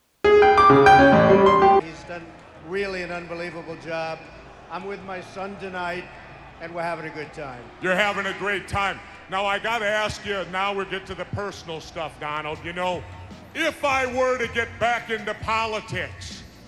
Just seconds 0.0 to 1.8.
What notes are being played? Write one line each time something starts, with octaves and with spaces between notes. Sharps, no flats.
G#4
G5
D6
C#3
G5
C#4
A1
G3
C6
G4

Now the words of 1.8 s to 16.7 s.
He's done really an unbelievable job. I'm with my son tonight, and we're having a good time. You're having a great time. Now I gotta ask you, now we get to the personal stuff, Donald. You know, if I were to get back into politics,